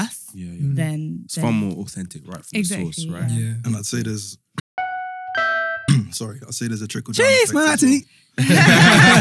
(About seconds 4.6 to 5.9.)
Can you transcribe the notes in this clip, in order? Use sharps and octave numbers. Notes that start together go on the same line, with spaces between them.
F#5
E5 G6